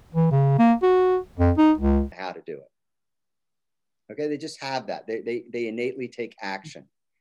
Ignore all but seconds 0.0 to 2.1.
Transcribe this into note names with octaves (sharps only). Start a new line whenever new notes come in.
E3
C#3
A#3
F#4
F2
D#4
C#2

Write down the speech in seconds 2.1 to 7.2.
how to do it. Okay, they just have that. They, they, they innately take action.